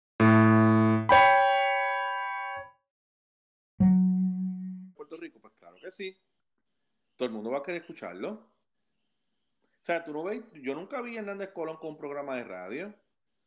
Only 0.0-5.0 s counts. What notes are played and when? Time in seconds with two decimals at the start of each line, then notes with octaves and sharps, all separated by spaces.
0.20 A2
1.09 C#5 G5 B5
3.80 F#3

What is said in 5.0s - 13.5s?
Puerto Rico? Pues claro que sí. Todo el mundo va a querer escucharlo. O sea, tú no ves, yo nunca vi a Hernández Colón con un programa de radio.